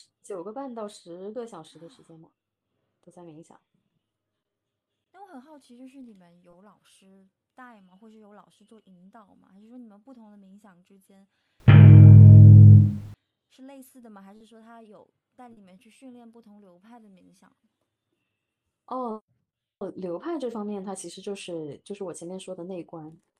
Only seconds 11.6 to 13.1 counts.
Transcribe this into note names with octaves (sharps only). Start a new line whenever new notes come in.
G#2 D3 D#3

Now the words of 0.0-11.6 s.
九个半到十个小时的时间吧，都在冥想。很好奇，就是你们有老师带吗？或是有老师做引导吗？还是说你们不同的冥想之间